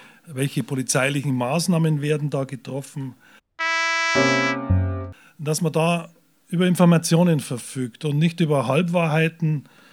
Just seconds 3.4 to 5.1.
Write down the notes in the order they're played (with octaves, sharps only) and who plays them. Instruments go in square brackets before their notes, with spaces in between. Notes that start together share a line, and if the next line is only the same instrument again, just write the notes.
[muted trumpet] E4
[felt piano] C3 A#3 C#4
[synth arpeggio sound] F#2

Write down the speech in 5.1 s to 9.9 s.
dass man da über Informationen verfügt und nicht über Halbwahrheiten